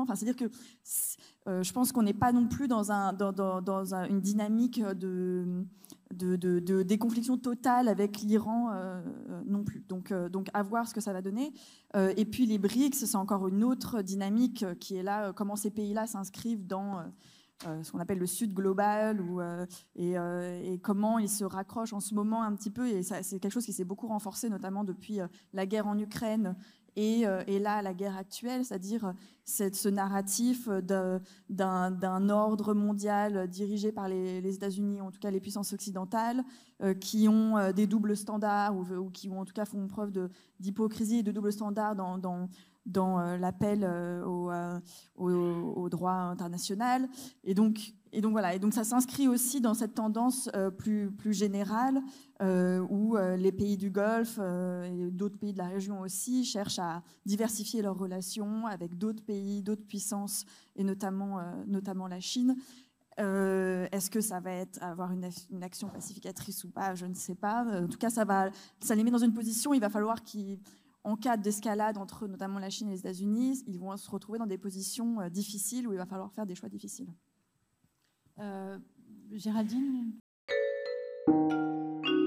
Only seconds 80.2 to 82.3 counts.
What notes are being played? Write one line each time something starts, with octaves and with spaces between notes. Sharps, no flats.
A4 B4 C#5
B4
D#3
F#5 F6
C#4 D#4 F#4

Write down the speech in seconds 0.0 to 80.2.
Enfin, c'est-à-dire que je pense qu'on n'est pas non plus dans, un, dans, dans, une dynamique de déconfliction totale avec l'Iran euh, euh, non plus. Donc, euh, donc, à voir ce que ça va donner. et puis les BRICS, c'est encore une autre dynamique qui est là, comment ces pays-là s'inscrivent dans ce qu'on appelle le Sud global ou, et, et, comment ils se raccrochent en ce moment un petit peu. Et c'est quelque chose qui s'est beaucoup renforcé, notamment depuis la guerre en Ukraine euh, et, là, la guerre actuelle, c'est-à-dire ce narratif d'un ordre mondial dirigé par les, États-Unis, en tout cas les puissances occidentales, euh, qui ont euh, des doubles standards ou, qui en tout cas font preuve d'hypocrisie et de double standard dans, dans, l'appel au, au, droit international. Et donc, voilà, et donc ça s'inscrit aussi dans cette tendance euh, plus, générale euh, où euh, les pays du Golfe et d'autres pays de la région aussi cherchent à diversifier leurs relations avec d'autres pays, d'autres puissances et notamment, la Chine. Est-ce que ça va avoir une, action pacificatrice ou pas? Je ne sais pas. En tout cas, ça ça les met dans une position. Il va falloir qu'en cas d'escalade entre notamment la Chine et les États-Unis, ils vont se retrouver dans des positions difficiles où il va falloir faire des choix difficiles. Euh, Géraldine,